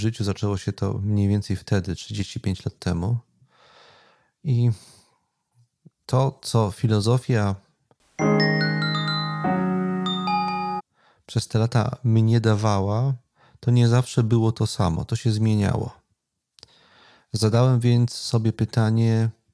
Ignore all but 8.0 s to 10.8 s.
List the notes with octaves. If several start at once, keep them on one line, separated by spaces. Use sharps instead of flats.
D#3 G#3 C#4 C7
A#6
F#6
F6
D#6
F6
F#3 C#4 F#4
D#6
G#5
G#5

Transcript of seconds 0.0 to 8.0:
życiu zaczęło się to mniej więcej wtedy, 35 lat temu. I to, co filozofia